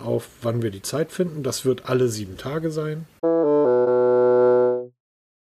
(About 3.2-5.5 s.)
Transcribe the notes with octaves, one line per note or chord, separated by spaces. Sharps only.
E3
D3
B2
B2